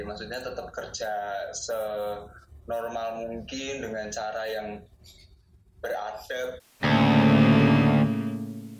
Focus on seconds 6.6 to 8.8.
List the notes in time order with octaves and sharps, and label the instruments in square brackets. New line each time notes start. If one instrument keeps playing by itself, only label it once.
[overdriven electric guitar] D2 [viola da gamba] A2 C#3 A#3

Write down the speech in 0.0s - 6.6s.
Maksudnya tetap kerja senormal mungkin dengan cara yang beradab